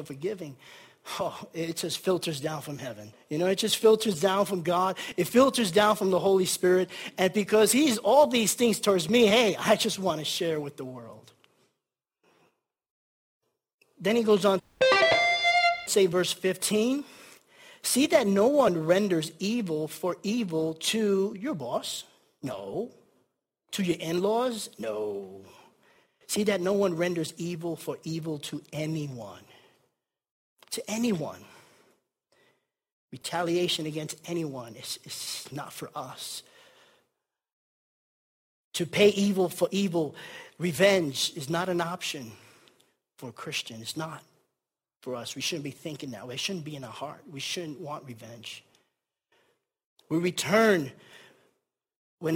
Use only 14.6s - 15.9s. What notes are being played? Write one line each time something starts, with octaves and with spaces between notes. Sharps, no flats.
C5
G4
E5
F5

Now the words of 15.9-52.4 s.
to say, verse 15, see that no one renders evil for evil to your boss. No. To your in-laws? No. See that no one renders evil for evil to anyone. To anyone. Retaliation against anyone is, is not for us. To pay evil for evil, revenge is not an option for a Christian. It's not for us. We shouldn't be thinking that way. It shouldn't be in our heart. We shouldn't want revenge. We return, when